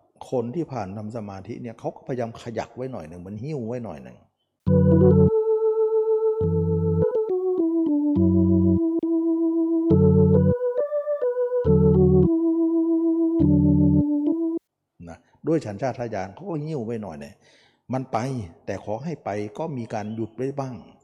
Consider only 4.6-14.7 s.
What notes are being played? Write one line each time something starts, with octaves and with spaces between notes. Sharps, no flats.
F#2 D3 F#3 B4
E4
F#4
A4
F#2 E3
B4
A4
F#4
E4
D4
F#2 F#3 E4
E4
F#2 D3 F#3 A4
B4
D5
B4
E2 D3 F#3 A4
F#4
E4
E2 D3 F#3 D4
E4